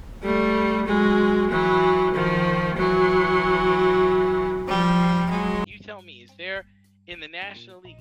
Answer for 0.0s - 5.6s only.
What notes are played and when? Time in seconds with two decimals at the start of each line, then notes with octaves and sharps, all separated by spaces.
0.23 G3 A3
0.86 F#3 G#3
1.50 E3 F#3
2.13 D#3 F3
2.77 E3 F#3
4.68 F3 G3
5.30 F#3 G#3